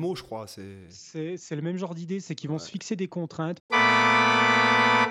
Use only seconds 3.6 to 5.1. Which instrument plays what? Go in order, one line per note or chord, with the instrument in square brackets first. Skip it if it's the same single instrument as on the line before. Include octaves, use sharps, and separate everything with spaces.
[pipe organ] A#2 A3 B3 B5 D6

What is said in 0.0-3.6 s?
mots, je crois. C'est le même genre d'idée, c'est qu'ils vont se fixer des contraintes.